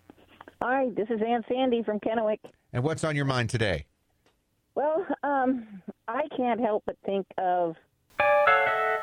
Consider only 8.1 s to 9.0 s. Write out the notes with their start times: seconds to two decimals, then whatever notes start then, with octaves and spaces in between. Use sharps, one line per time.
8.20 D5 G#5
8.47 A4 C#5 F5 F#5 E6
8.66 A4 D#5 E5 F#5